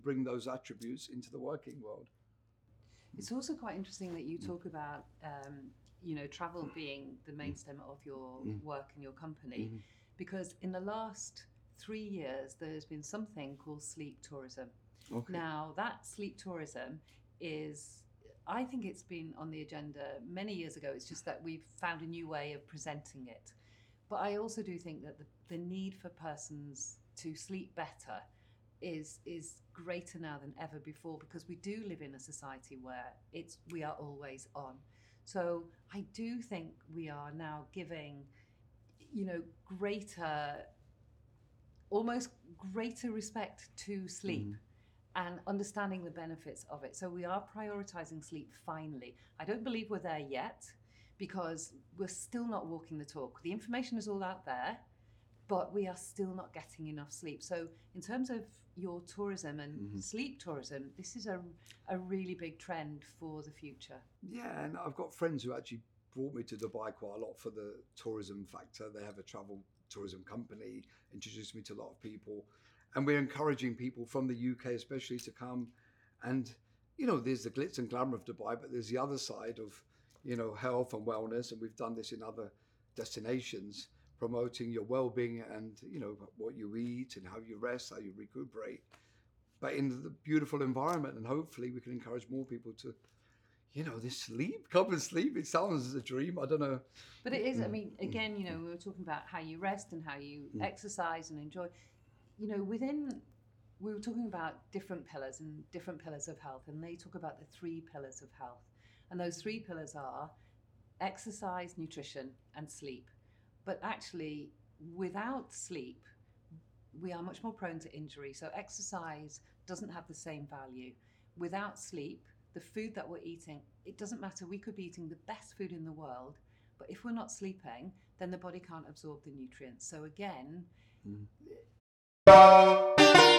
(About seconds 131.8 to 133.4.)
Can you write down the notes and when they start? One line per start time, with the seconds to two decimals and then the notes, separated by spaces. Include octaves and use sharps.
132.27 F#3 D5
132.98 D4 G4
133.14 F4 A#4